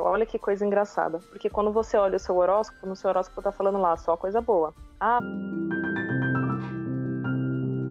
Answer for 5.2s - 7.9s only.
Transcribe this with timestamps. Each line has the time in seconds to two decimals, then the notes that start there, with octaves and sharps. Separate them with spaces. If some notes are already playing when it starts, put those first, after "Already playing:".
Already playing: F2 G3 F6
5.32 G3
5.52 E3
5.71 F2 G6
5.84 G6
5.90 G3
5.96 A6
6.09 C3 G6
6.22 G6
6.28 F2
6.35 E6
6.42 D6
6.48 C2 E6
6.67 E3
6.86 C3
7.05 C2
7.24 C3 F6
7.44 E3
7.63 C2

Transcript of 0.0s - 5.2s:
Olha que coisa engraçada. Porque quando você olha o seu horóscopo, no seu horóscopo tá falando lá só coisa boa. Ah,